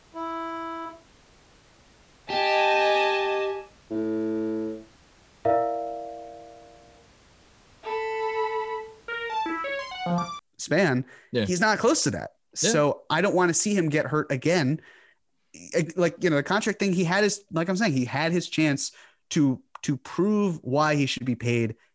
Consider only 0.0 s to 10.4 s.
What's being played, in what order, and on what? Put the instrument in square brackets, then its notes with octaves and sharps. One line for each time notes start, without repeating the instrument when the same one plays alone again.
[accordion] E4
[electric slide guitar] G4 [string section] D#5 G#5 A5
[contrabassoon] A2
[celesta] E4 A#4 D5 E5 F5
[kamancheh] A4 B5
[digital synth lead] A#4
A5
E4
C#5
C6
F#5
F3
D6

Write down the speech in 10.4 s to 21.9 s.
span. Yeah. He's not close to that. Yeah. So I don't want to see him get hurt again. Like, you know, the contract thing, he had his, like I'm saying, he had his chance to, to prove why he should be paid